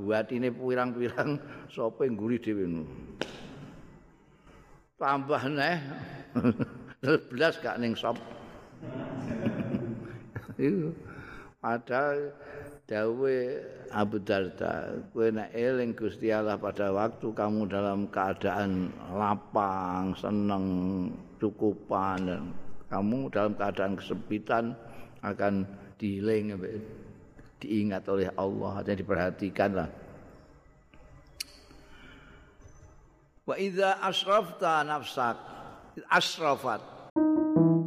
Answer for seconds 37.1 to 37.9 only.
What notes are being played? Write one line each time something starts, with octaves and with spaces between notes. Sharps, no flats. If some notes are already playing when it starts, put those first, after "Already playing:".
D#4
D#4
E3